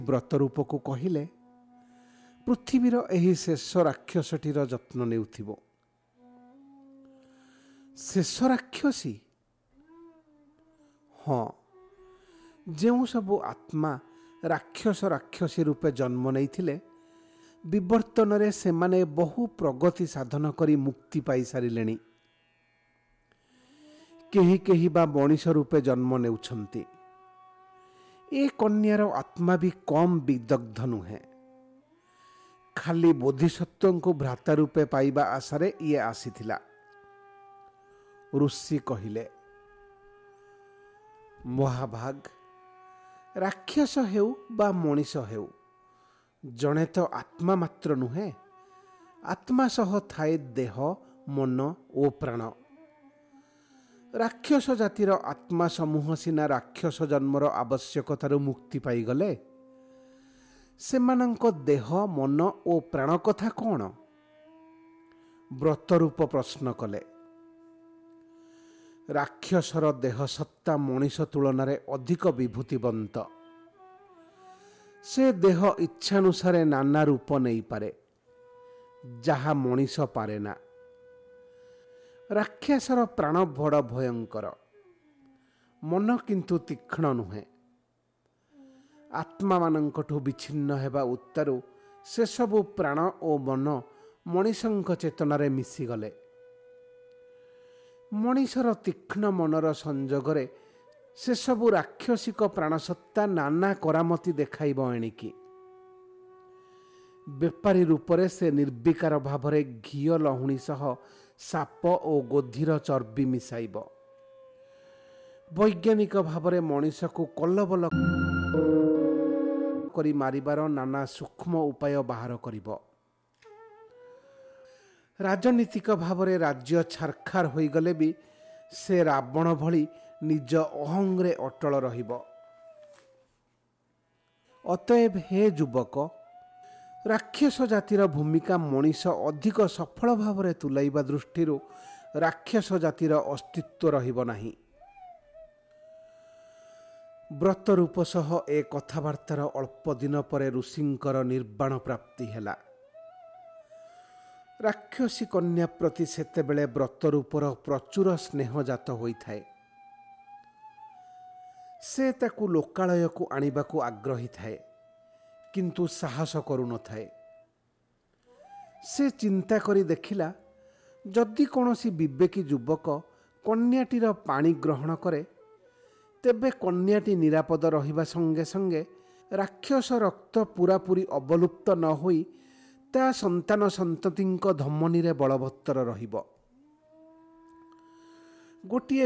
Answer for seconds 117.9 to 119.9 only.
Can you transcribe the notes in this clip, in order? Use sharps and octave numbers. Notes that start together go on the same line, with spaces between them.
F2 D#3 F3 C4 F6
D#3 D#4 A#4 B4
C#4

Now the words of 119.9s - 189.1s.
କରି ମାରିବାର ନାନା ସୂକ୍ଷ୍ମ ଉପାୟ ବାହାର କରିବ ରାଜନୀତିକ ଭାବରେ ରାଜ୍ୟ ଛାରଖାର ହୋଇଗଲେ ବି ସେ ରାବଣ ଭଳି ନିଜ ଅହଙ୍ଗରେ ଅଟଳ ରହିବ ଅତଏବ ହେ ଯୁବକ ରାକ୍ଷସ ଜାତିର ଭୂମିକା ମଣିଷ ଅଧିକ ସଫଳ ଭାବରେ ତୁଲାଇବା ଦୃଷ୍ଟିରୁ ରାକ୍ଷସ ଜାତିର ଅସ୍ତିତ୍ୱ ରହିବ ନାହିଁ। ବ୍ରତ ରୂପ ସହ ଏ କଥାବାର୍ତ୍ତାର ଅଳ୍ପ ଦିନ ପରେ ଋଷିଙ୍କର ନିର୍ବାଣ ପ୍ରାପ୍ତି ହେଲା। ରାକ୍ଷସୀ କନ୍ୟା ପ୍ରତି ସେତେବେଳେ ବ୍ରତ ରୂପର ପ୍ରଚୁର ସ୍ନେହ ଜାତ ହୋଇଥାଏ। ସେ ତାକୁ ଲୋକାଳୟକୁ ଆଣିବାକୁ ଆଗ୍ରହୀ ଥାଏ। କିନ୍ତୁ ସାହସ କରୁନଥାଏ। ସେ ଚିନ୍ତା କରି ଦେଖିଲା ଯଦି କୌଣସି ବିବେକୀ ଯୁବକ କନ୍ୟାଟିର ପାଣି ଗ୍ରହଣ କରେ ତେବେ କନ୍ୟାଟି ନିରାପଦ ରହିବା ସଙ୍ଗେ ସଙ୍ଗେ ରାକ୍ଷସ ରକ୍ତ ପୂରାପୂରି ଅବଲୁପ୍ତ ନ ହୋଇ ତା ସନ୍ତାନ ସନ୍ତତିଙ୍କ ଧମନୀରେ ବଳବତ୍ତର ରହିବ। ଗୋଟିଏ